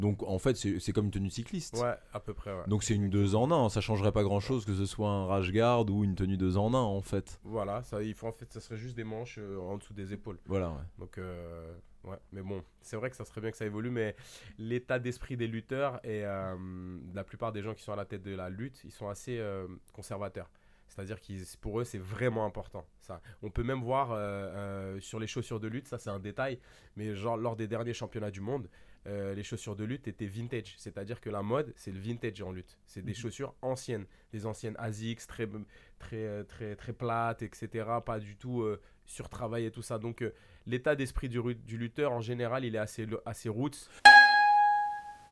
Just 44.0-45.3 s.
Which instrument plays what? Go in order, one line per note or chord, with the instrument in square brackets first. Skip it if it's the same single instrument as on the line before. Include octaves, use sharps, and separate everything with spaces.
[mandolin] G#5